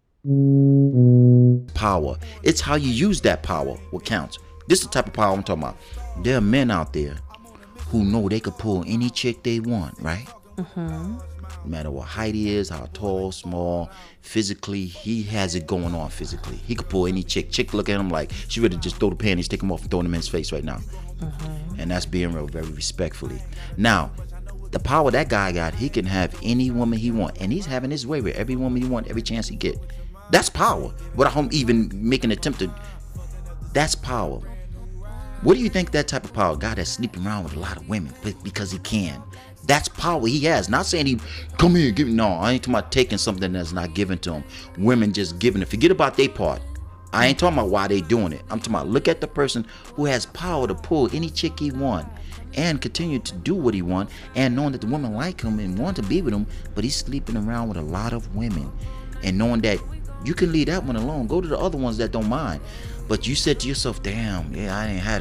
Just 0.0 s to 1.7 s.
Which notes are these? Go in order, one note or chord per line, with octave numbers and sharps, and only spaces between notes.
C#3
B2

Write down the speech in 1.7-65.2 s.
power. It's how you use that power what counts. This is the type of power I'm talking about. There are men out there who know they could pull any chick they want, right? Mm-hmm. No matter what height he is, how tall, small, physically, he has it going on physically. He could pull any chick. Chick look at him like she ready to just throw the panties, take them off, and throw them in his face right now. Mm-hmm. And that's being real, very respectfully. Now, the power that guy got, he can have any woman he want, and he's having his way with every woman he want, every chance he get. That's power. Without him even making an attempt to. That's power. What do you think that type of power? Guy that's sleeping around with a lot of women because he can. That's power he has. Not saying he come here, give me. No, I ain't talking about taking something that's not given to him. Women just giving it. Forget about their part. I ain't talking about why they doing it. I'm talking about look at the person who has power to pull any chick he want and continue to do what he want and knowing that the women like him and want to be with him, but he's sleeping around with a lot of women and knowing that you can leave that one alone. Go to the other ones that don't mind. But you said to yourself, damn, yeah, I ain't had